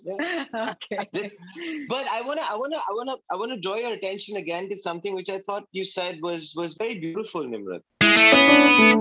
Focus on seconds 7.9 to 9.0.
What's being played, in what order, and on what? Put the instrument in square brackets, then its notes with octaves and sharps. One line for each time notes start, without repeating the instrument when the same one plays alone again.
[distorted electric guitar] G#3 [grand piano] E4
[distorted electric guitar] A3
[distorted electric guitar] B3 [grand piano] C#4
[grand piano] D4
A3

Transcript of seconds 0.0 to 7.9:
Yeah. okay. This- but I wanna, I wanna, I wanna, I wanna draw your attention again to something which I thought you said was was very beautiful, Nimrat.